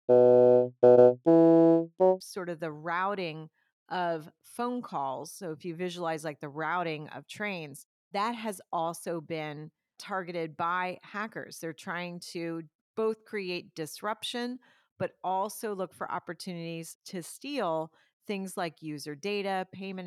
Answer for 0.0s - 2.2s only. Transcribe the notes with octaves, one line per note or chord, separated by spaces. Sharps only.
B2
B2
B2
E3
F#3